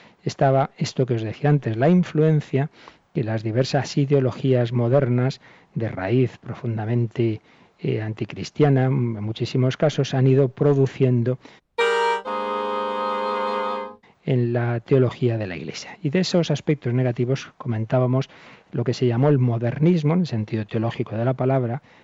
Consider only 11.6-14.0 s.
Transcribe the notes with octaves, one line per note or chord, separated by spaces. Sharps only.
G3 G#4 A#4
G2 G#3 A#3 G#4 C5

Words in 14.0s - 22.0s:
en la teología de la Iglesia. Y de esos aspectos negativos comentábamos lo que se llamó el modernismo, en el sentido teológico de la palabra,